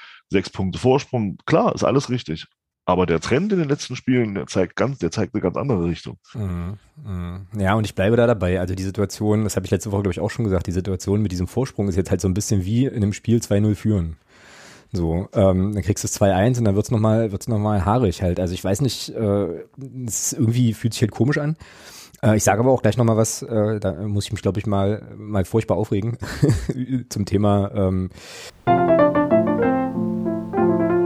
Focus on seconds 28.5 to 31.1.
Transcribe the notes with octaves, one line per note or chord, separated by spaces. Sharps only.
C3 F3 F4 F5
F4 F5
E4 E5
D4 D5
D4 D5
A2 F3 E4 E5
D4 D5
A#4
C4 C5
A2 F3
E4
G4
A2 F3 F4
E4
E4
F4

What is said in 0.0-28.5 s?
sechs Punkte Vorsprung. Klar, ist alles richtig. Aber der Trend in den letzten Spielen, der zeigt ganz, der zeigt eine ganz andere Richtung. Mhm, mhm. Ja, und ich bleibe da dabei. Also die Situation, das habe ich letzte Woche, glaube ich, auch schon gesagt, die Situation mit diesem Vorsprung ist jetzt halt so ein bisschen wie in einem Spiel 2-0 führen. So, ähm, dann kriegst du es 2-1 und dann wird's nochmal, wird's noch mal haarig halt. Also ich weiß nicht, äh, es irgendwie fühlt sich halt komisch an. Äh, ich sage aber auch gleich nochmal was, äh, da muss ich mich, glaube ich, mal, mal furchtbar aufregen zum Thema ähm,